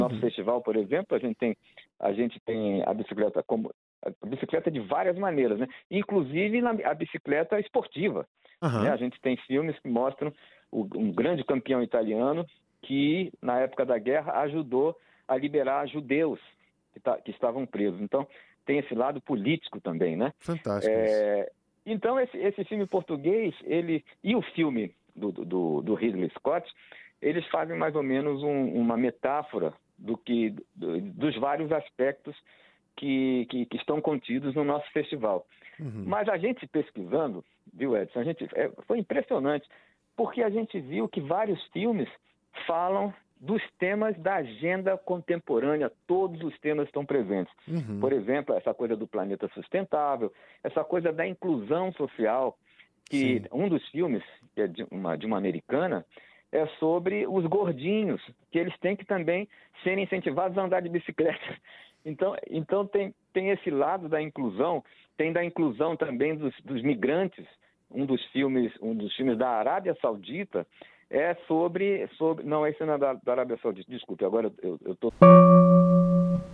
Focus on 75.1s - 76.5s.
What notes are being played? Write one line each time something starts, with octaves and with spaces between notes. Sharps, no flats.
F3 C#5 D6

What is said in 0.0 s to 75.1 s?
nosso festival, por exemplo, a gente tem a gente tem a bicicleta como a bicicleta de várias maneiras, né? Inclusive a bicicleta esportiva. Uhum. Né? A gente tem filmes que mostram o, um grande campeão italiano que na época da guerra ajudou a liberar judeus que, tá, que estavam presos. Então tem esse lado político também, né? Fantástico. É, então esse, esse filme português, ele e o filme do, do, do Ridley Scott, eles fazem mais ou menos um, uma metáfora do que do, dos vários aspectos que, que, que, estão contidos no nosso festival. Uhum. Mas a gente pesquisando, viu, Edson, a gente, é, foi impressionante, porque a gente viu que vários filmes falam dos temas da agenda contemporânea, todos os temas estão presentes. Uhum. Por exemplo, essa coisa do planeta sustentável, essa coisa da inclusão social, que Sim. um dos filmes, que é de uma, de uma americana, é sobre os gordinhos, que eles têm que também serem incentivados a andar de bicicleta. Então, então tem, tem esse lado da inclusão, tem da inclusão também dos, dos migrantes. Um dos filmes, um dos filmes da Arábia Saudita é sobre, sobre não esse não é da, da Arábia Saudita, desculpe, agora eu estou